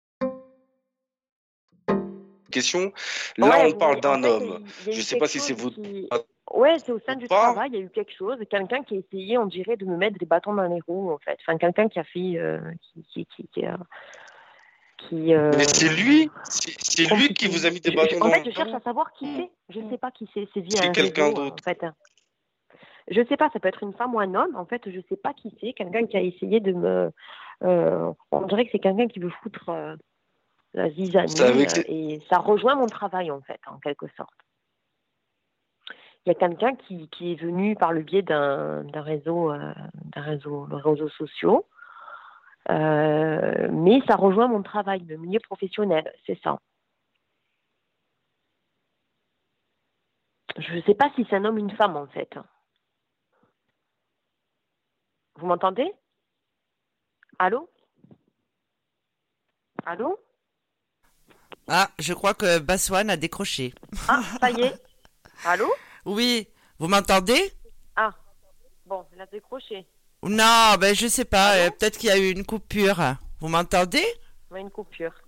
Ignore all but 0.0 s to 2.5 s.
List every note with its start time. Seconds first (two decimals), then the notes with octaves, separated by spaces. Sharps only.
0.21 C4
1.89 D#2 G3 C#4 F4 A4 D#5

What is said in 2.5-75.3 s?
question. Là, Ouais, on vous- parle en d'un fait, homme. Je sais pas si c'est votre. qui- Ouais, c'est au sein du Pas. travail, il y a eu quelque chose, quelqu'un qui a essayé, on dirait, de me mettre des bâtons dans les roues, en fait. Enfin, quelqu'un qui a fait, euh, qui, qui, euh, Mais c'est lui, c'est lui qui vous a mis des bâtons En dans fait, le je cherche à savoir qui c'est. Je ne sais pas qui c'est. C'est via quelqu'un d'autre. en fait. Je sais pas, ça peut être une femme ou un homme. En fait, je sais pas qui c'est. Quelqu'un qui a essayé de me. Euh, on dirait que c'est quelqu'un qui veut foutre euh, la zizanie. Euh, et ça rejoint mon travail, en fait, en quelque sorte. Il y a quelqu'un qui, qui est venu par le biais d'un réseau, euh, d'un réseau, le réseaux sociaux. Euh, mais ça rejoint mon travail, le milieu professionnel, c'est ça. Je ne sais pas si c'est un homme ou une femme en fait. Vous m'entendez? Allô? Allô? Ah, je crois que Baswan a décroché. Ah, ça y est. Allô? Oui, vous m'entendez? Ah, bon, il a décroché. Non, ben je sais pas, euh, peut-être qu'il y a eu une coupure. Vous m'entendez? Une coupure.